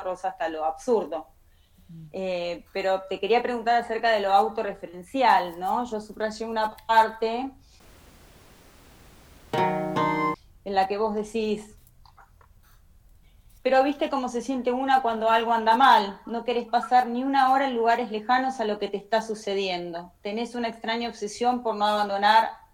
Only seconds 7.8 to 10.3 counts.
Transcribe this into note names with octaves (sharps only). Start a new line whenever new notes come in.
D#3 F#3
D#3 D4 D#4 C6